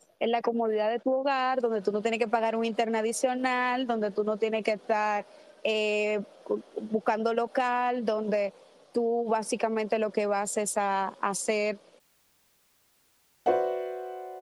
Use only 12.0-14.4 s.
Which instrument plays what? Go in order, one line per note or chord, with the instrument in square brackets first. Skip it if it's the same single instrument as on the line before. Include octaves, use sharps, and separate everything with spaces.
[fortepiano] F#4 B4 C5 D5 E5 F#5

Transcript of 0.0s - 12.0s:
en la comodidad de tu hogar, donde tú no tienes que pagar un internet adicional, donde tú no tienes que estar eh, buscando local, donde tú básicamente lo que vas es a hacer,